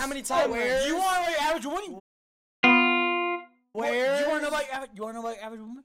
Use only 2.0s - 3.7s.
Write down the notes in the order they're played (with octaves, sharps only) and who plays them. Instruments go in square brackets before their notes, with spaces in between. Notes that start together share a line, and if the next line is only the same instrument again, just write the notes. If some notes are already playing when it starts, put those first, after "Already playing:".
[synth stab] B3 [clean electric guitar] F4